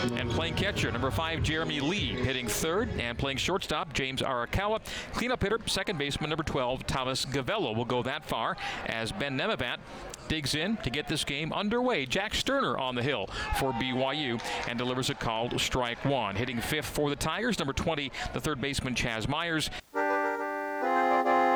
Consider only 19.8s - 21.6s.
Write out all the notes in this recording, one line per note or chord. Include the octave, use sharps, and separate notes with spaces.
D4 G4 A#4
B4
A#4
D4 G4
C4 F4 G#4 B4
C5
D5
C4 F4 G#4 D5